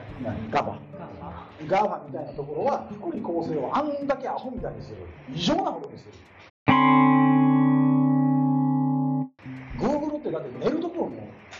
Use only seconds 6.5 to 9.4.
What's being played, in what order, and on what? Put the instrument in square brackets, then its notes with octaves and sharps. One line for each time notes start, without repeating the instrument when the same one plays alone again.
[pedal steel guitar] D3 C4 C#4 B5 C6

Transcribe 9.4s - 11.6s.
Google ってだって寝るところも